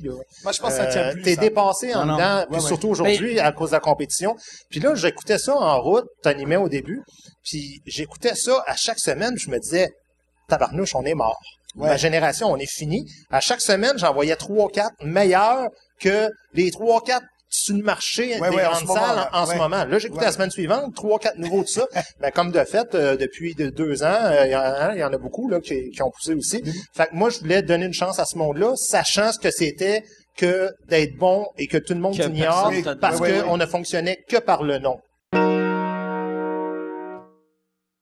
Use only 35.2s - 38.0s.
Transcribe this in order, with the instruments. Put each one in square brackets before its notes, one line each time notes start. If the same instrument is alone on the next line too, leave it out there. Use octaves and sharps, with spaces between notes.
[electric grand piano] F#3 D#4 A#4 E7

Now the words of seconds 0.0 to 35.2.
Là. Moi, je pense que ça tient Euh, plus. T'es dépassé en Non, dedans, puis ouais. surtout aujourd'hui à cause de la compétition. Puis là, j'écoutais ça en route, t'animais au début, puis j'écoutais ça à chaque semaine, je me disais, tabarnouche, on est mort. Ouais. Ma génération, on est fini. À chaque semaine, j'envoyais trois, quatre meilleurs que les trois, quatre sur le marché Ouais, des ouais, en grandes moment, salles en, en ce moment. Là, j'écoutais Ouais. la semaine suivante, trois, quatre nouveaux de ça. Mais comme de fait, euh, depuis de- deux ans, euh, il y, en a- il y en a beaucoup là, qui, qui ont poussé aussi. Mm-hmm. Fait que moi, je voulais donner une chance à ce monde-là, sachant ce que c'était que d'être bon et que tout le monde ignore parce Ouais, ouais, qu'on ne fonctionnait que par le nom.